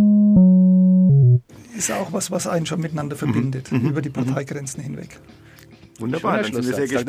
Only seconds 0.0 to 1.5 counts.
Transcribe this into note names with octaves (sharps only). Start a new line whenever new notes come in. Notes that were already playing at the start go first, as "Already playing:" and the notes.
Already playing: G#3
F#3
C#3
B2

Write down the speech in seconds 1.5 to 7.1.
ist auch was, was einen schon miteinander verbindet, mhm. über die Parteigrenzen hinweg. Wunderbar, dann sind wir sehr gespannt.